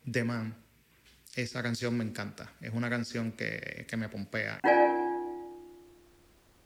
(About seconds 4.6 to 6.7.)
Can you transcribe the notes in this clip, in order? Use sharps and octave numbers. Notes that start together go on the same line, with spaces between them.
C#4 D#4 F4 A#4 D5 G#5